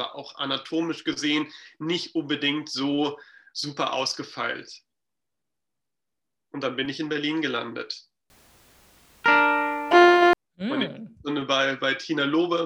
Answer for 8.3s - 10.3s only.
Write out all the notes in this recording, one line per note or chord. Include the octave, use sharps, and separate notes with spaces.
D4 A#4
F4